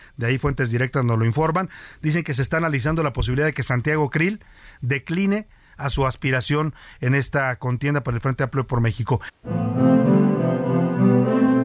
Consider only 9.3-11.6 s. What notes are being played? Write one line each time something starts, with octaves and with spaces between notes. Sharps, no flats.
A2 F3 B3
C3 F3 A3 C4
D3 G3 B3
C3 F3 B3
C3 F3 B3
B2 G3 B3
B2 A3 C4